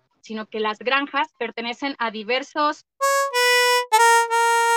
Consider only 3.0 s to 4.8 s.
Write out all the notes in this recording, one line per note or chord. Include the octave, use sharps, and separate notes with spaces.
C#5
B4
A4
A#4
A#4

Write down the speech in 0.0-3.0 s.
sino que las granjas pertenecen a diversos